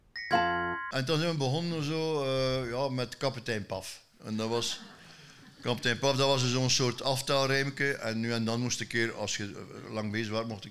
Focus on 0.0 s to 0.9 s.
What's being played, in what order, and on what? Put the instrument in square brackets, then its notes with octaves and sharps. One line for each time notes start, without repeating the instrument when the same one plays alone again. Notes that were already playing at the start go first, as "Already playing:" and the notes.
[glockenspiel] A#6 B6 C#7
[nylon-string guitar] F2 F5 A5 [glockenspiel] C6 F6 G#6